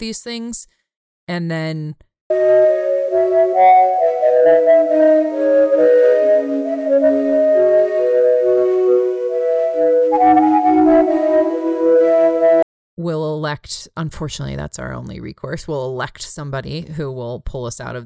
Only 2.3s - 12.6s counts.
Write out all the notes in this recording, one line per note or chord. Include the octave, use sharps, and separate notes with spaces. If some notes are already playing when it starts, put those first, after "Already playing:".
Already playing: F#4 D#5
C#5
F#4 E5
C#5 F#5
B4 E5
D#5
D#5
D#4 E5
E5
D#4 D#5
G#4 C#5
C#5
B4 D#5
C#4
C#4 E5
D#5
C#5
D#5
G#4
F#4
B4
F#4
B4
B4 E5
D#4
G#5
D#4 F#5
F#5
G#5
F#4 F#5
E5
E4 D#5
B4
E4 E5
B4 E5